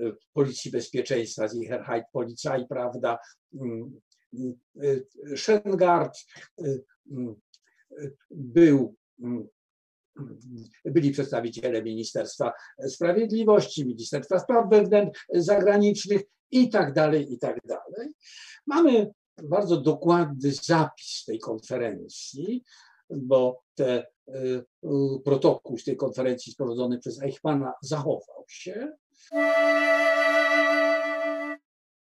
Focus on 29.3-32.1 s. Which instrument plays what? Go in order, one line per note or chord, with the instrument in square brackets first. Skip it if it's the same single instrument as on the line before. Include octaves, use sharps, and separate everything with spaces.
[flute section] D4 E5